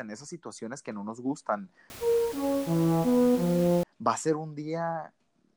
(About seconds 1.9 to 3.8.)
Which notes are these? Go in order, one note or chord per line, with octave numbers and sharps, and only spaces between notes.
A#4
C#4
E3
B3
F3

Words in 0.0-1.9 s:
en esas situaciones que no nos gustan,